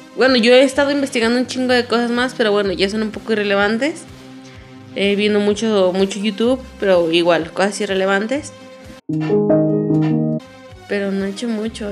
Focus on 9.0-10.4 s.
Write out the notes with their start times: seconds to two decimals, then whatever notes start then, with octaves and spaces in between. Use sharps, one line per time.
9.09 D#3
9.30 G#3
9.49 D#3 D#5
9.70 G#3
9.90 D#3
10.10 A#3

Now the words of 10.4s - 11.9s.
Pero no he hecho mucho.